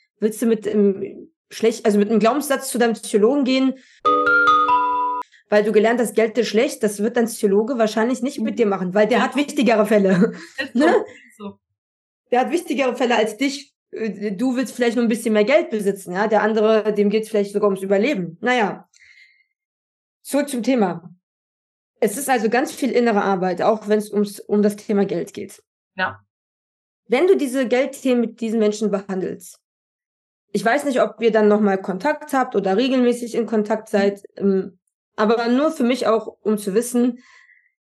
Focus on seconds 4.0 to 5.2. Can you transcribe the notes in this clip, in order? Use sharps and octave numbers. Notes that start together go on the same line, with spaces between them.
D4 G#4 B4 D5 D#6
F6
D#6
B5